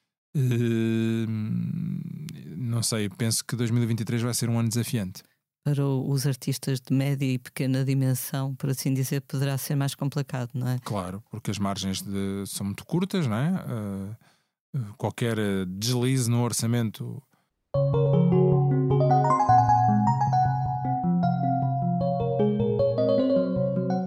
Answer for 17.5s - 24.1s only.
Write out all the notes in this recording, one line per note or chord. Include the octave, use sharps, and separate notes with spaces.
C#3 C#5
C#3 A#4
A#4
F3 G#4
C#3 F#4
C#3
C4
C#3 G#4
D#5
C4 F#5
A#5
C4 C6
G#5
A#2 F#5
G#5
A#2 G#5
G#3
C3 A#5
G#5
C3
F#5
C3
C3
C4
F3
C3 F5
C4
C3
F3
C3 C#5
C3 A#4
G#3 G#4
A#2 A#4
A#2 C#5
C4 D#5
C#5
C4 C5
C#5
F#3
C3
F#3
F#5